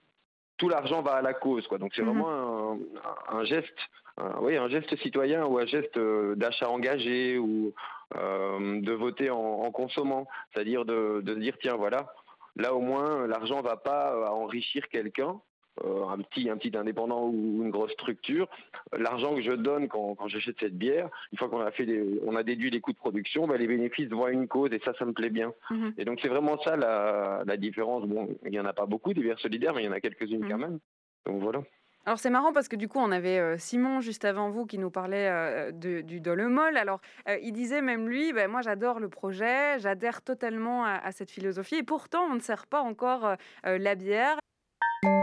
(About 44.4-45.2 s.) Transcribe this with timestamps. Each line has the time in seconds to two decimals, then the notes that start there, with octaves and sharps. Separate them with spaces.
44.82 A#5 G6 A6
45.03 G3 D5 A5 C7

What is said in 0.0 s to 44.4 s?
tout l'argent va à la cause. Quoi. Donc c'est mhm. vraiment un, geste, oui, un geste citoyen ou un geste euh, d'achat engagé ou euh, de voter en, consommant. C'est-à-dire de, de dire, tiens, voilà, Là, au moins, l'argent ne va pas euh, enrichir quelqu'un euh, un petit un petit indépendant ou une grosse structure, l'argent que je donne quand, quand j'achète cette bière, une fois qu'on a fait des, on a déduit les coûts de production, ben, les bénéfices vont à une cause et ça, ça me plaît bien. Mhm. Et donc c'est vraiment ça la, la différence. Bon, il y en a pas beaucoup des bières solidaires, mais il y en a quelques-unes quand mhm. même. Donc voilà. Alors c'est marrant parce que du coup on avait euh, Simon juste avant vous qui nous parlait euh, du Dolemol. Alors euh, il disait même lui, ben, moi j'adore le projet, j'adhère totalement à, cette philosophie et pourtant on ne sert pas encore la bière.